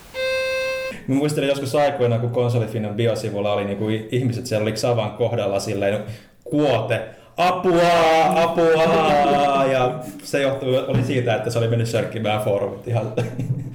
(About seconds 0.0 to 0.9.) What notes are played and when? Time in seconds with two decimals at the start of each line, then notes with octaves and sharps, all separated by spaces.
0.16 C5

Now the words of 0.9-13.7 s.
Mä muistelin joskus aikoina, kun konsolifinnan biosivulla oli niinku ihmiset, siellä oli Xavan kohdalla silleen kuote, apua, apua, ja se johtui, oli siitä, että se oli mennyt sörkkimään foorumit ihan,